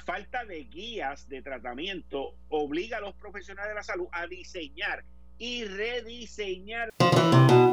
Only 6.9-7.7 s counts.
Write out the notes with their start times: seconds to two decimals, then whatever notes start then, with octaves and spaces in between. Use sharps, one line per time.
7.00 F3
7.12 F3
7.16 E3
7.32 C3
7.49 B2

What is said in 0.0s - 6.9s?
falta de guías de tratamiento obliga a los profesionales de la salud a diseñar y rediseñar